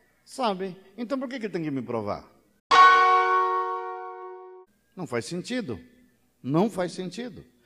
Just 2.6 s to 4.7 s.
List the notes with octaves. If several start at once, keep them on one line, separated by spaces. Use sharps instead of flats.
F#4 G#4 A#4 C#6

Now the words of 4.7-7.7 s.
Não faz sentido. Não faz sentido.